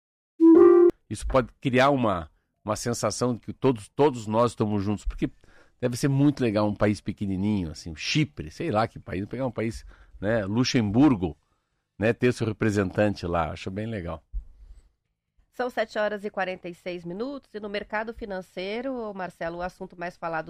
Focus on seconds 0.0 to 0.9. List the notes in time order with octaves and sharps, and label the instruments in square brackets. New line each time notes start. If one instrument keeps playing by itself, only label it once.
[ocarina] E4
[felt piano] F4 [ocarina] G4